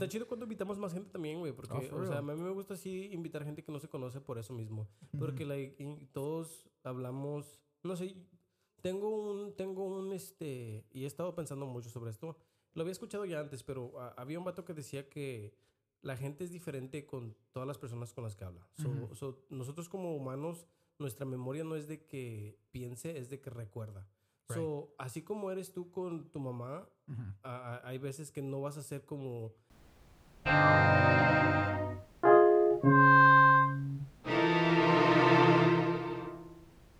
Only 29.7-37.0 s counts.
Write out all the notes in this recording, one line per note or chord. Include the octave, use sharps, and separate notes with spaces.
G2 B2 D3 C4 D#4 D#5 F5
F4 G#4 D#5
C#3 C5
C3 E3 D#4 F4 A4 A#4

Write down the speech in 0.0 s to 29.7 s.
está chido cuando invitamos más gente también, güey, porque, Oh, o sea, a mí me gusta así invitar gente que no se conoce por eso mismo, porque like, y todos hablamos, no sé, tengo un, tengo un, este, y he estado pensando mucho sobre esto, lo había escuchado ya antes, pero ah, había un vato que decía que la gente es diferente con todas las personas con las que habla. So- so, nosotros como humanos, nuestra memoria no es de que piense, es de que recuerda. So, así como eres tú con tu mamá, a- a- hay veces que no vas a ser como,